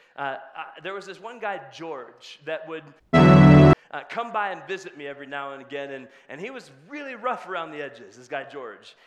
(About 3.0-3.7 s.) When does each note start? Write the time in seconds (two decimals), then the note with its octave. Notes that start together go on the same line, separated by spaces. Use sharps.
3.13 E2 D3 F#3 E5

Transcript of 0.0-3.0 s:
Uh, uh, there was this one guy, George, that would